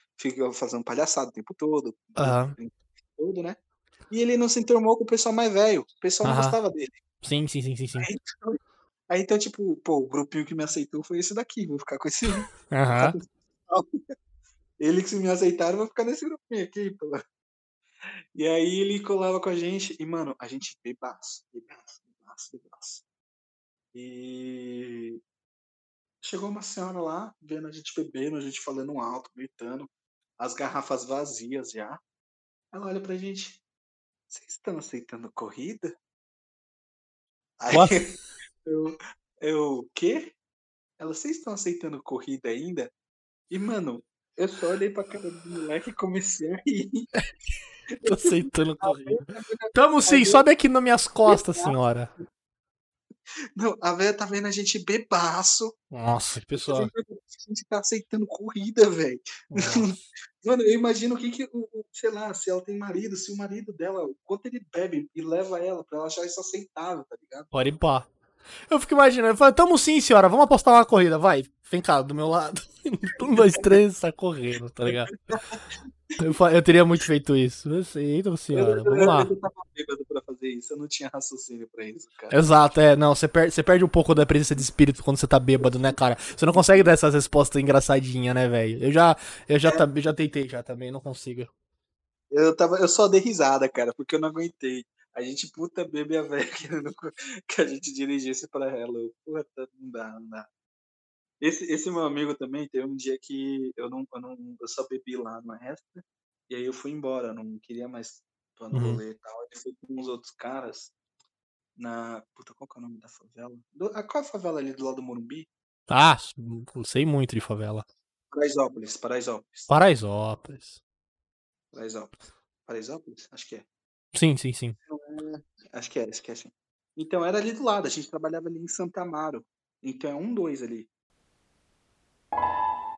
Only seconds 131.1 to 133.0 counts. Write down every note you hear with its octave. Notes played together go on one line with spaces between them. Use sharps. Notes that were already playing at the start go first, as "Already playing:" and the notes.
G#5 A5 B5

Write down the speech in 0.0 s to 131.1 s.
Fica fazendo palhaçada o tempo todo, Aham. o tempo todo, né? E ele não se enturmou com o pessoal mais velho. O pessoal não Aham. gostava dele. Sim, sim, sim, sim, sim. Aí, então- aí então, tipo, pô, o grupinho que me aceitou foi esse daqui. Vou ficar com esse. Aham. Ele que se me aceitaram, vou ficar nesse grupinho aqui, pô. E aí ele colava com a gente, e, mano, a gente bebaço, bebaço, bebaço, bebaço. E chegou uma senhora lá, vendo a gente bebendo, a gente falando alto, gritando, as garrafas vazias já. Ela olha pra gente, vocês estão aceitando corrida? Aí What? eu, eu, o quê? Ela, vocês estão aceitando corrida ainda? E, mano, eu só olhei pra cara do moleque e comecei a rir. Tô aceitando corrida. Tamo sim, sobe aqui nas minhas costas, senhora. Não, a velha tá vendo a gente bebaço. Nossa, que A pessoa. gente, a gente tá aceitando corrida, velho. Mano, eu imagino o que que, sei lá, se ela tem marido, se o marido dela, o quanto ele bebe e leva ela pra ela achar isso aceitável, tá ligado? Pode ir pá. Eu fico imaginando, eu falo, tamo sim, senhora, vamos apostar uma corrida, vai, vem cá, do meu lado. Um, dois, três, tá correndo, tá ligado? Eu, eu teria muito feito isso. Eu sei, então, senhora, eu, vamos lá. eu tava bêbado pra fazer isso, eu não tinha raciocínio pra isso, cara. Exato, é, não, você perde, você perde um pouco da presença de espírito quando você tá bêbado, né, cara? Você não consegue dar essas respostas engraçadinhas, né, velho? Eu já, eu já, eu já tentei já também, não consigo. Eu, tava, eu só dei risada, cara, porque eu não aguentei. A gente puta bebe a velha querendo que a gente dirigisse pra ela. Eu, Puta, não dá, não dá. Esse, esse meu amigo também teve um dia que eu não, eu não eu só bebi lá no extra e aí eu fui embora, não queria mais tô no Uhum. rolê e tal. Ele foi com uns outros caras na. Puta, qual que é o nome da favela? Do, a, qual é a favela ali do lado do Morumbi? Ah, não sei muito de favela. Paraisópolis, Paraisópolis. Paraisópolis. Paraisópolis. Paraisópolis? Acho que é. Sim, sim, sim. Acho que é, acho que é assim. Então era ali do lado, a gente trabalhava ali em Santa Amaro. Então é um, dois ali.